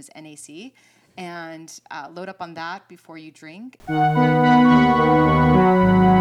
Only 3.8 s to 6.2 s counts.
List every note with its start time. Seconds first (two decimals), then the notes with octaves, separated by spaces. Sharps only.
3.87 D#3 F#5
4.15 B3 F#5 B5
4.43 D#3 F#5 B5
4.64 C#6
4.70 D#2 F#5 B5
4.98 D#3
5.25 D#2
5.53 F#3
5.81 G#1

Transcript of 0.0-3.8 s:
is NAC, and uh, load up on that before you drink.